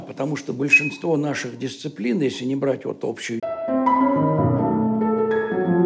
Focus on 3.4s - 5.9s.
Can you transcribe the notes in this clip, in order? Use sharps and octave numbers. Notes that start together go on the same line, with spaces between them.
E5
C4
B5
C#4
D#3
B1
A3
A4
A4
G#6
F#3
F3